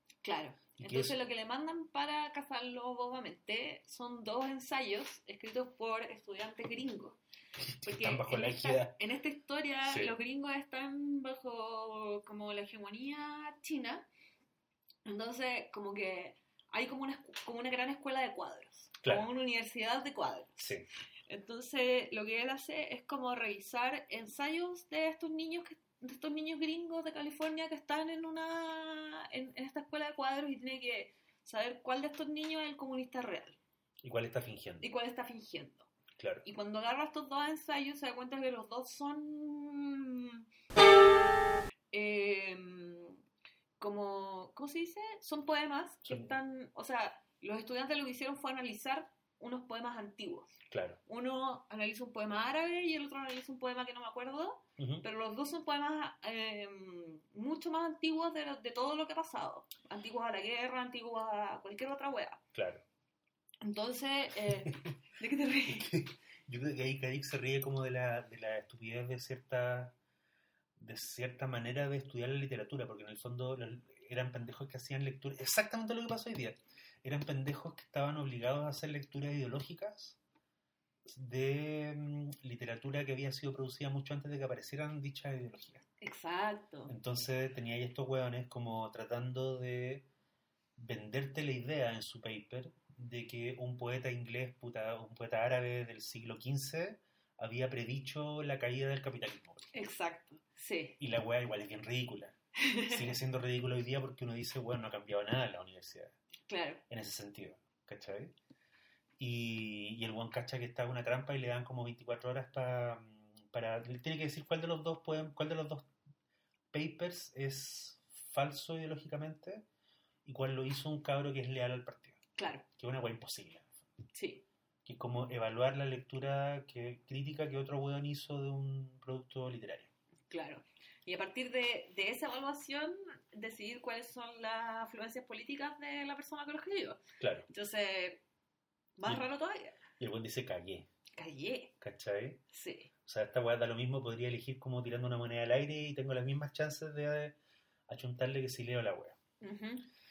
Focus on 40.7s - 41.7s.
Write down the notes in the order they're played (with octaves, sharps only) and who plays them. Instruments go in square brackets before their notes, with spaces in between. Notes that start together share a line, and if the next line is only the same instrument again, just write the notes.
[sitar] G#3 G4 A4